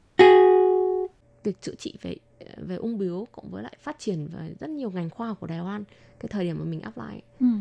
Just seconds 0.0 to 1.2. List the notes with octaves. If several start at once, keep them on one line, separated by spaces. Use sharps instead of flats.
F#4 G#4